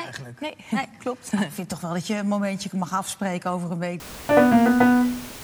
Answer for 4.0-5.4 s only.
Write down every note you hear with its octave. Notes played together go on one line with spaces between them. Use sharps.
D4
B3
A#3
B3
B3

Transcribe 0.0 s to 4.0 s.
eigenlijk. Nee, Nee. klopt. Ik vind toch wel dat je een momentje mag afspreken over een week.